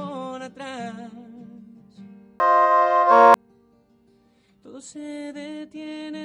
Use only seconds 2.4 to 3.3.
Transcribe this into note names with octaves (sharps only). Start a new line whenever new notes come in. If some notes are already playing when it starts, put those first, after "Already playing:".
Already playing: F4 C5 D#5
F4
C5
A#3 A#4 C#5